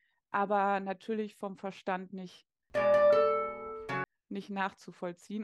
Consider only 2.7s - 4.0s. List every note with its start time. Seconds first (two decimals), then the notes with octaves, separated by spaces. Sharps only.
2.74 B2 G#3 D5
2.94 D5
3.12 A4
3.89 C#3 F#3